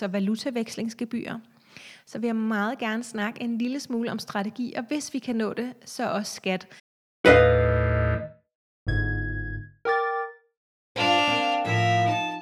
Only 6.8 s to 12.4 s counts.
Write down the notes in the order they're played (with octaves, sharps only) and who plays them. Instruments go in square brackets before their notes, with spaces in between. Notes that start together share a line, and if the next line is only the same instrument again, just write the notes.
[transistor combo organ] D#2 A2 [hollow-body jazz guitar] B4 D#5 F5
[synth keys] G1 G#2 G#6
A#4 G5 D6 A6
[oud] G2 F4 C5 [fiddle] D4 F6
[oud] A#3 C4
[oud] A2 F3 A#3 [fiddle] A#4 E5
[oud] D#4 [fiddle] A5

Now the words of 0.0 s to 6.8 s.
så valutavekslingsgebyr. Så vil jeg meget gerne snakke en lille smule om strategi, og hvis vi kan nå det, så også skat.